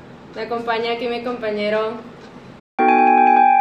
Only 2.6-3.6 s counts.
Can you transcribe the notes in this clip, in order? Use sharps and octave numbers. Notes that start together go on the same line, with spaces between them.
B3 D#4 F#4 A4 G5
G#5
G5
G#5
G5
G#5
G5